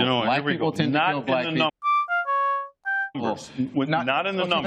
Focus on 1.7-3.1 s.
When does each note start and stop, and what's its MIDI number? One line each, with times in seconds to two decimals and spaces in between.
1.84 2.01 86
2.10 2.21 77
2.27 2.64 73
2.86 3.04 79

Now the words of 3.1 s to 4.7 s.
numbers. With- not in the okay, numbers.